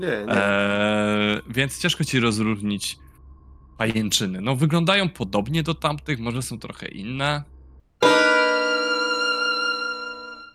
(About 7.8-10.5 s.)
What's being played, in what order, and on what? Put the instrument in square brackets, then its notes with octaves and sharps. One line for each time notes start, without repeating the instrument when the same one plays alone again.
[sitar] A#3 D4 D#4 [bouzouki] B4 [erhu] F6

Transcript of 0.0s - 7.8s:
Nie, nie. Eee, więc ciężko ci rozróżnić pajęczyny. No, wyglądają podobnie do tamtych, może są trochę inne.